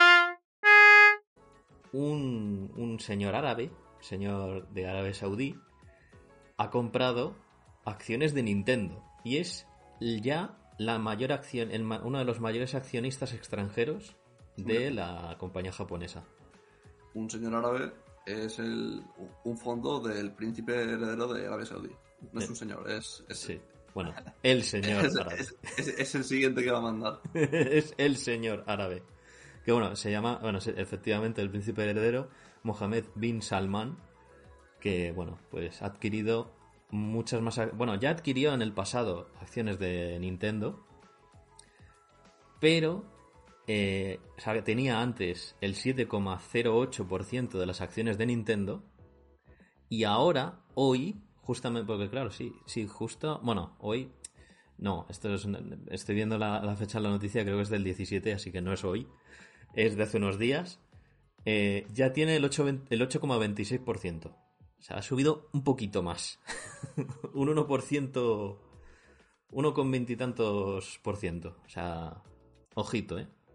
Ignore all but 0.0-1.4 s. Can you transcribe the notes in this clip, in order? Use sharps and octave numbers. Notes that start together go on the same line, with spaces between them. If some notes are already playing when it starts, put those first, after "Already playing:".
Already playing: F4
G#4